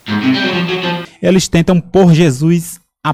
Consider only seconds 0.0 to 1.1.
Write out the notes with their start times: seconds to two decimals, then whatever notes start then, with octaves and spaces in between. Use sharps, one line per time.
0.08 G#2
0.23 C3
0.34 G3
0.43 F#3
0.53 F3
0.69 F#3
0.83 F3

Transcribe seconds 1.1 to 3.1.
eles tentam pôr Jesus à